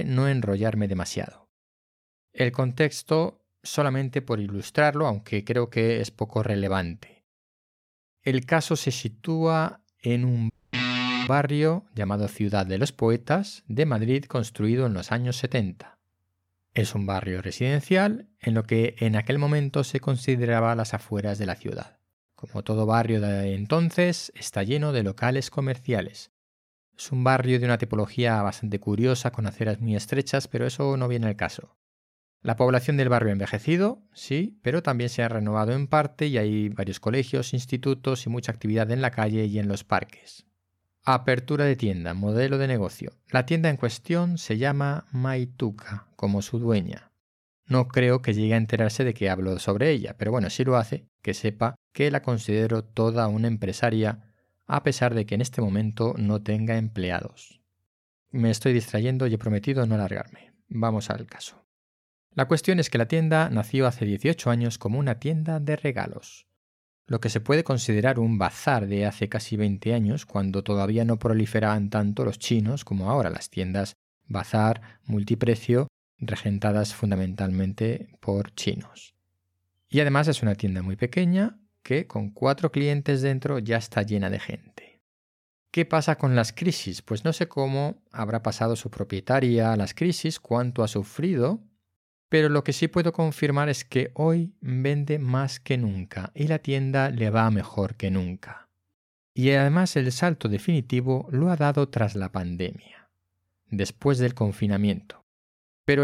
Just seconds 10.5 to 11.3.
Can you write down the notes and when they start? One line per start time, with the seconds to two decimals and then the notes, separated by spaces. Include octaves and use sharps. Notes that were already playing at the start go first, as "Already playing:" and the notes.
10.74 B2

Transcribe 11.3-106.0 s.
barrio llamado Ciudad de los Poetas de Madrid construido en los años 70. Es un barrio residencial en lo que en aquel momento se consideraba las afueras de la ciudad. Como todo barrio de entonces, está lleno de locales comerciales. Es un barrio de una tipología bastante curiosa con aceras muy estrechas, pero eso no viene al caso. La población del barrio ha envejecido, sí, pero también se ha renovado en parte y hay varios colegios, institutos y mucha actividad en la calle y en los parques. Apertura de tienda, modelo de negocio. La tienda en cuestión se llama Maituka, como su dueña. No creo que llegue a enterarse de que hablo sobre ella, pero bueno, si lo hace, que sepa que la considero toda una empresaria, a pesar de que en este momento no tenga empleados. Me estoy distrayendo y he prometido no alargarme. Vamos al caso. La cuestión es que la tienda nació hace 18 años como una tienda de regalos lo que se puede considerar un bazar de hace casi 20 años, cuando todavía no proliferaban tanto los chinos como ahora las tiendas bazar multiprecio regentadas fundamentalmente por chinos. Y además es una tienda muy pequeña que con cuatro clientes dentro ya está llena de gente. ¿Qué pasa con las crisis? Pues no sé cómo habrá pasado su propietaria a las crisis, cuánto ha sufrido, pero lo que sí puedo confirmar es que hoy vende más que nunca y la tienda le va mejor que nunca. Y además el salto definitivo lo ha dado tras la pandemia, después del confinamiento. Pero